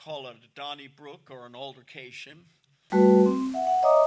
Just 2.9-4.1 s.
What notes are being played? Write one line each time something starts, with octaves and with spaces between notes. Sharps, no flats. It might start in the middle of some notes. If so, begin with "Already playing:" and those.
G3 A3 F#4 B4
C4
E5 F#5
F#5
C#5 D#5 E5 A#5 D6 D#6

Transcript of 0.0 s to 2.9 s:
call it a Donnybrook or an altercation.